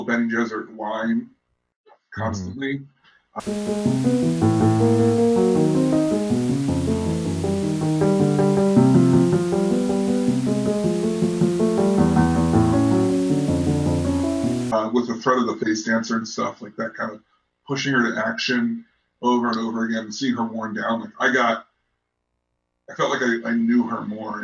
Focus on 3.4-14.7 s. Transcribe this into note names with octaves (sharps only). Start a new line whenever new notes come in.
G#3
G#3
C3
B3
E3
A2
A2
A#3
A#3
A#3
F#3
D#3
C4
D#4
G#3
B2
C#3
F2
A3
E3
F#2
G3
D#3
D#3
G3
D3
G3
G3
C3
F3
F3
F3
G3
B3
G3
B3
C3
G#3
G#3
F3
A3
F3
F3
A3
G3
E2
E2
E2
A2
C#4
F#3
C#4
D3
F2
D3
F2
C#4
E4
B2